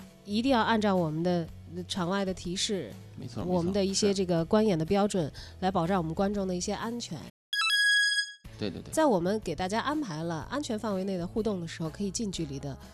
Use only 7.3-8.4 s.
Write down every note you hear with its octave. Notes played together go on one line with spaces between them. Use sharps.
G#6
E6
G#6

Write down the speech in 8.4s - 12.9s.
对对对在我们给大家安排了安全范围内的互动的时候，可以近距离的